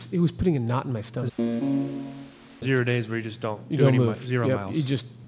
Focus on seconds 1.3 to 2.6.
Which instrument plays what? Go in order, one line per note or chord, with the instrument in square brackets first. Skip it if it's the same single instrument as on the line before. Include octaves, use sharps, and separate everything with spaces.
[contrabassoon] A#2
C#3